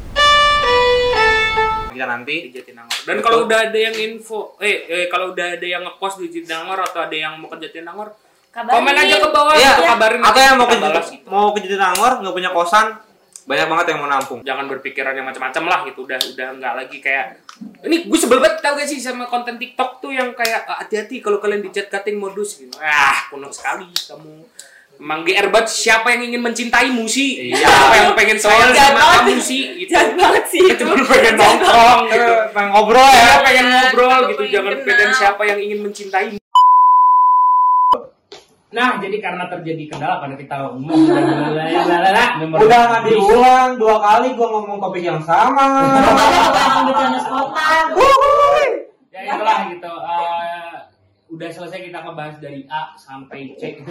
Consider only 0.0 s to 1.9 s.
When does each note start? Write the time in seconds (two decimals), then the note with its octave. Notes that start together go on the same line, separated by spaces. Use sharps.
0.16 D5
0.65 B4
1.15 A4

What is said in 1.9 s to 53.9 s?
kita di nanti. Jatinangor dan Betul. kalau udah ada yang info eh, eh kalau udah ada yang ngekos di Jatinangor atau ada yang mau ke Jatinangor Kabarin. komen aja ke bawah Iya, atau kabarin atau yang mau ke balas gitu. mau ke Jatinangor nggak punya kosan, banyak banget yang mau nampung. jangan berpikiran yang macam-macam lah gitu udah udah nggak lagi kayak ini gue sebel banget tau gak sih sama konten TikTok tuh yang kayak "Ah, hati-hati kalau kalian di chat cutting modus gitu ah kuno sekali kamu Emang GR banget siapa yang ingin mencintaimu sih? Iya. Siapa yang pengen sayang Jahat sama kamu sih? Gitu. Jahat banget sih itu. cuma pengen nongkrong gitu. pengen ngobrol Ya, ya. pengen ngobrol gitu, jangan pengen siapa yang ingin mencintai. Nah, jadi karena terjadi kendala pada kita ngomong Udah nggak diulang dua kali gua ngomong topik yang sama. Ya itulah gitu. eh, udah selesai kita ngebahas dari A sampai C itu